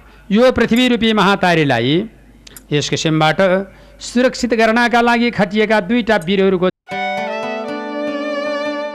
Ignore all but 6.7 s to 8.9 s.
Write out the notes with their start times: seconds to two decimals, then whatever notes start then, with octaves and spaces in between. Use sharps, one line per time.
6.90 G3 F#5
7.17 A3
7.30 E5
7.43 B3
7.68 D4 D5
8.07 C#4
8.46 D4
8.65 D4